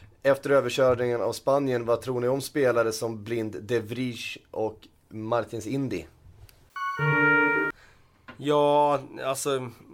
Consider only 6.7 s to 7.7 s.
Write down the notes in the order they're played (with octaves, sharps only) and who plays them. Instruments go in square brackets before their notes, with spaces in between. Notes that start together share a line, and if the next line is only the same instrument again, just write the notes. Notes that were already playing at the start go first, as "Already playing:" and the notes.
[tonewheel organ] C#6 F#6
[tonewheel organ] D3 A4 [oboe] A#4
[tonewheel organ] D4 A4
D#4 G4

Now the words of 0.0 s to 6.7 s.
Efter överkörningen av Spanien, vad tror ni om spelare som Blind De Vries och Martins Indy?